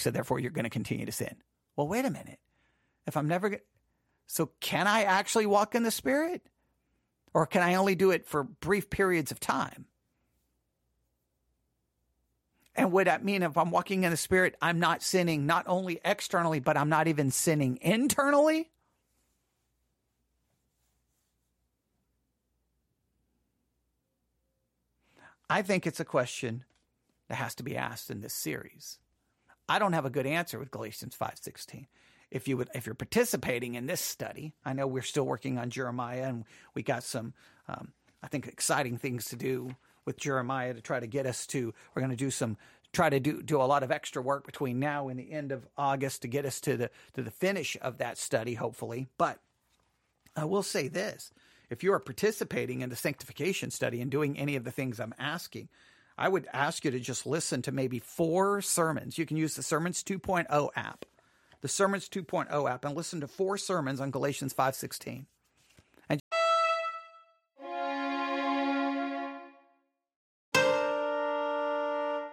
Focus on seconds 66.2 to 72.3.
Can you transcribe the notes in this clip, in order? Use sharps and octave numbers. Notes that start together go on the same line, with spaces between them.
E5
C#4 F4
D4 A#4 C5